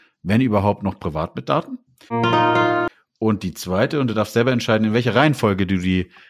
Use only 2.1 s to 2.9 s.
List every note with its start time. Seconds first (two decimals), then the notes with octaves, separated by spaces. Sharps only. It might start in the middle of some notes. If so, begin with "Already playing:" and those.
Already playing: A#2 A#3
2.23 F4
2.33 D#4
2.55 F4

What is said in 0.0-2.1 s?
wenn überhaupt noch privat mit Daten?